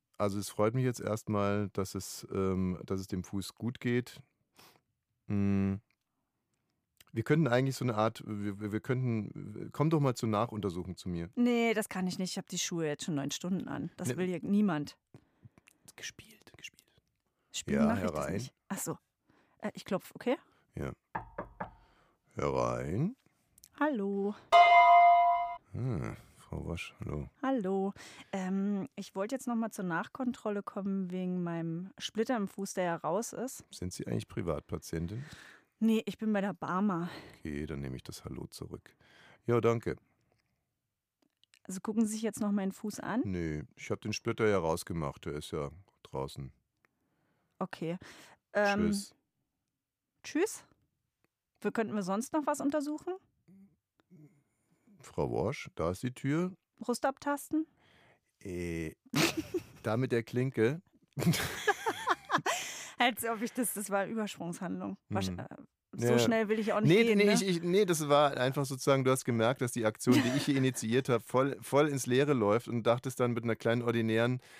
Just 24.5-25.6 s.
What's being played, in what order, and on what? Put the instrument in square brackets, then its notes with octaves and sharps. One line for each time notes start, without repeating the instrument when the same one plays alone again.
[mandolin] F5 B5 C6 D#6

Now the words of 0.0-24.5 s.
also es freut mich jetzt erstmal, dass es, ähm, dass es dem Fuß gut geht. Mm. Wir könnten eigentlich so eine Art, wir, wir- könnten, komm doch mal zur Nachuntersuchung zu mir. Nee, das kann ich nicht. Ich habe die Schuhe jetzt schon neun Stunden an. Das Ne- will hier niemand. Gespielt, gespielt. Spielen Ja, mach ich das herein. nicht. Ach so. Äh, ich klopfe, okay? Ja. Herein. Hallo.